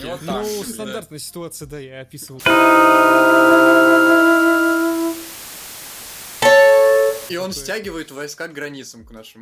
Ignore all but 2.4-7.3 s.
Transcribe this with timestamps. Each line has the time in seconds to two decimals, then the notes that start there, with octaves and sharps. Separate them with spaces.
2.46 C3 D#4 E4 B4 F6
6.42 A4 C#5